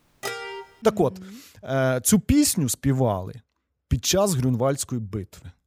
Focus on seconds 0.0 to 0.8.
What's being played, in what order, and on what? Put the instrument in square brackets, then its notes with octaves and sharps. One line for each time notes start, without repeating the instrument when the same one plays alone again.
[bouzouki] G4 G#4 A#4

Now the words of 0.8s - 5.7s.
Так от, е, цю пісню співали під час Грюнвальдської битви.